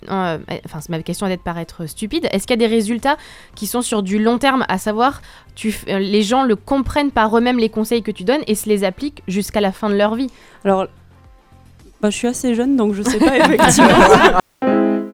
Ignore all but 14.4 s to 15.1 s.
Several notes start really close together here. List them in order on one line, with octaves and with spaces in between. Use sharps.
C4 G#3 E4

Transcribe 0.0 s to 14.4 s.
euh, Enfin, c'est ma question d'être paraître stupide. Est-ce qu'il y a des résultats qui sont sur du long terme, à savoir, tu, euh, les gens le comprennent par eux-mêmes les conseils que tu donnes et se les appliquent jusqu'à la fin de leur vie? Alors. Bah, je suis assez jeune, donc je sais pas effectivement